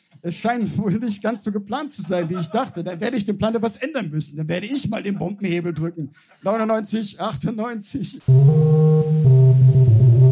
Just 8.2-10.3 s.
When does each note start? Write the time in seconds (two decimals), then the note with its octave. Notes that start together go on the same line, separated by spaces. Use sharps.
8.28 C3
8.38 C#3
8.48 D#3
9.24 C3
9.61 C3
9.75 C3
9.88 A2
10.00 C3
10.08 A#2
10.16 C3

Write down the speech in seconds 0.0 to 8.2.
Es scheint wohl nicht ganz so geplant zu sein, wie ich dachte. Dann werde ich den Plan etwas ändern müssen. Dann werde ich mal den Bombenhebel drücken. 99, 98.